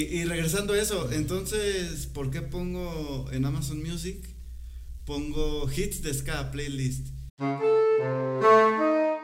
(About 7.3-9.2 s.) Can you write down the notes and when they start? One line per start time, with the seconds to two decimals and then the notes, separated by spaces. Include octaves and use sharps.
7.40 C#3
7.60 A4
7.99 C3
8.41 A3
8.78 D#4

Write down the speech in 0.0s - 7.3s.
y regresando a eso, entonces, ¿por qué pongo en Amazon Music? Pongo hits de ska playlist.